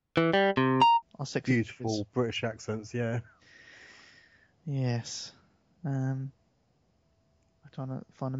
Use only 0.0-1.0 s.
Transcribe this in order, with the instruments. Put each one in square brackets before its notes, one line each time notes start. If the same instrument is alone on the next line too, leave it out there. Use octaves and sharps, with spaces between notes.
[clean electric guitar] E3
G3
C3
A#5